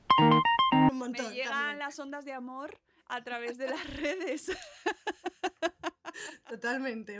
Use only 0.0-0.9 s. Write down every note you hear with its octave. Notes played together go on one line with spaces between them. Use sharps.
C6
D#3 A#3 A#5
C6
A#5
C6
D#3 C4 A#5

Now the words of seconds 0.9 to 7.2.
un montón. Me llegan también. las ondas de amor a través de las redes. Totalmente,